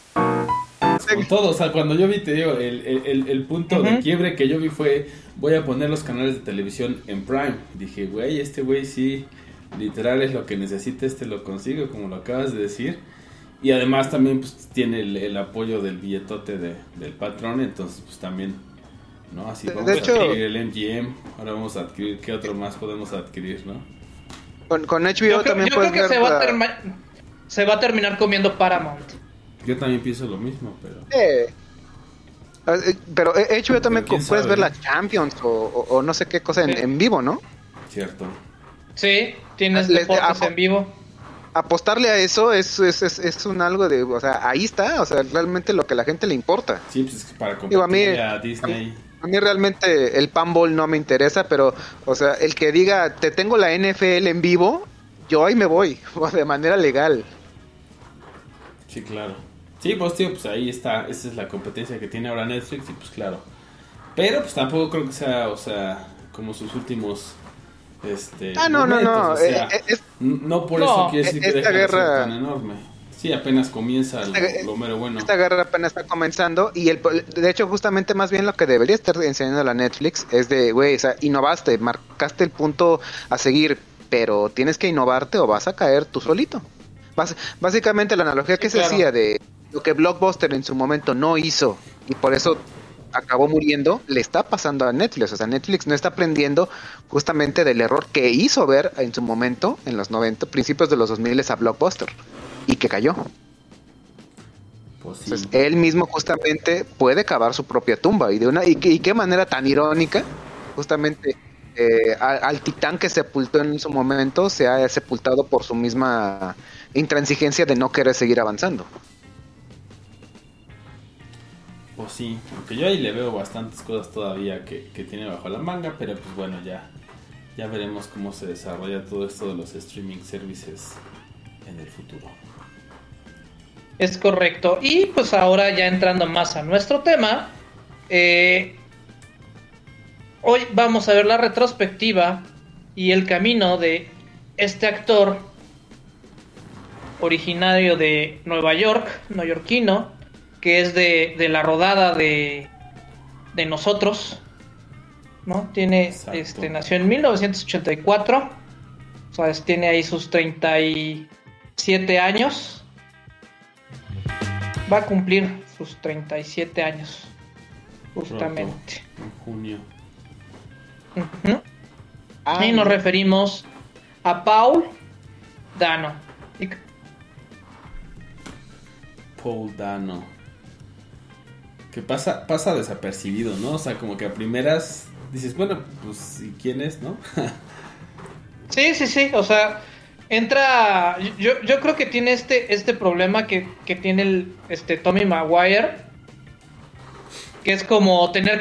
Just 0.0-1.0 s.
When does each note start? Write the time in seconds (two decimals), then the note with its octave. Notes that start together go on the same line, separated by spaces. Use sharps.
0.16 B2 F#3 A#3 D#4 C#6
0.49 B5
0.82 C#3 E3 G3 A5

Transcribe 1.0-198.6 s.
con todo. O sea, cuando yo vi, te digo, el, el- el- punto de Ujú. quiebre que yo vi fue: voy a poner los canales de televisión en Prime. Dije, güey, este güey sí, literal es lo que necesita, este lo consigo, como lo acabas de decir. Y además también pues, tiene el, el apoyo del billetote de- del patrón, entonces pues también, ¿no? Así De- vamos de a hecho- adquirir el MGM, ahora vamos a adquirir, ¿qué otro más podemos adquirir, no? Con, con HBO Yo creo, también yo puedes creo que ver se va a. se va a terminar comiendo Paramount. Yo también pienso lo mismo, pero... Eh, eh, pero eh, HBO también puedes sabe, ver ¿no? la Champions o, o- o no sé qué cosa en, Sí. en vivo, ¿no? Cierto. Sí, tienes Les- deportes ah, en vivo. Apostarle a eso es, es, es, es un algo de, o sea, ahí está, o sea, realmente lo que a la gente le importa. Sí, pues es que para Digo, a mí- a Disney... A mí realmente el panball no me interesa, pero, o sea, el que diga, te tengo la NFL en vivo, yo ahí me voy, de manera legal. Sí, claro. Sí, pues tío, pues ahí está, esa es la competencia que tiene ahora Netflix y pues claro. Pero pues tampoco creo que sea, o sea, como sus últimos este Ah, no, no, no, o sea, eh, eh, es- no por No, eso quiere decir que esta guerra- tan enorme. Sí, apenas comienza lo, Esta- lo mero bueno. Esta guerra apenas está comenzando y el, de hecho justamente más bien lo que debería estar enseñando la Netflix es de, güey, o sea, innovaste, marcaste el punto a seguir, pero tienes que innovarte o vas a caer tú solito. Básicamente la analogía que Sí, se claro. hacía de lo que Blockbuster en su momento no hizo y por eso acabó muriendo, le está pasando a Netflix. O sea, Netflix no está aprendiendo justamente del error que hizo ver en su momento, en los 90, principios de los 2000 a Blockbuster y que cayó. Pues sí. Entonces, él mismo justamente puede cavar su propia tumba y de una y, qué- y qué manera tan irónica justamente eh, al, al titán que sepultó en su momento se ha sepultado por su misma intransigencia de no querer seguir avanzando. Pues sí, aunque yo ahí le veo bastantes cosas todavía que, que tiene bajo la manga, pero pues bueno, ya, ya veremos cómo se desarrolla todo esto de los streaming services en el futuro. Es correcto. Y pues ahora ya entrando más a nuestro tema, eh, hoy vamos a ver la retrospectiva y el camino de este actor originario de Nueva York, neoyorquino, que es de, de la rodada de, de nosotros, ¿no? Tiene, Exacto. este, nació en 1984, o sea, tiene ahí sus 37 años. Va a cumplir sus 37 años, justamente. En junio. Ujú. y nos referimos a Paul Dano. Paul Dano. Que pasa, pasa desapercibido, ¿no? O sea, como que a primeras dices, bueno, pues ¿y quién es, no? Sí, sí, sí, o sea, entra, yo, yo creo que tiene este, este problema que, que tiene el, este Tommy Maguire, que es como tener